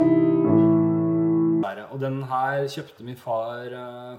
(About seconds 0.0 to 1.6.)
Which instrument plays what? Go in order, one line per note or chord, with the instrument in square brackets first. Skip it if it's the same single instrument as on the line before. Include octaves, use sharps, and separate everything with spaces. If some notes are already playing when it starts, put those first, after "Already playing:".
Already playing: [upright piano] C3 E3 D#4 E4
A2 E3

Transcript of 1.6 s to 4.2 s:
være. Og den her kjøpte min far eh,